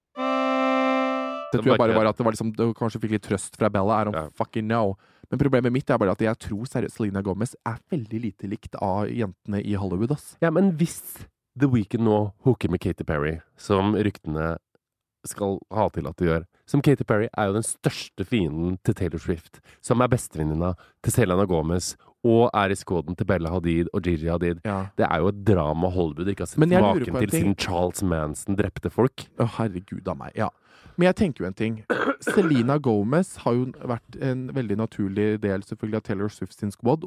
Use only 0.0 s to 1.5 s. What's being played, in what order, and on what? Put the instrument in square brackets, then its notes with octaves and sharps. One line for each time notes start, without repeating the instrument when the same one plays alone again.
[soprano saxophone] C4 [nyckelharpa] D5 E5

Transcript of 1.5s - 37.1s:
Det tror jeg bare var at det var liksom, det kanskje fikk litt trøst fra Bella. I don't fucking know. Men problemet mitt er bare at jeg tror seriøst Selena Gomez er veldig lite likt av jentene i Hollywood. ass. Ja, men hvis The Weekend nå hooker med Katy Perry, som ryktene skal ha til at de gjør Som Katy Perry er jo den største fienden til Taylor Swift, som er bestevenninna til Selena Gomez, og er i skåden til Bella Hadid og Gigi Hadid. Det er jo et drama Hollywood ikke har sett maken til siden Charles Manson drepte folk. Å, herregud av meg. Ja. Men jeg tenker jo en ting. Selena Gomez har jo vært en veldig naturlig del selvfølgelig av Taylor Swift sin squad,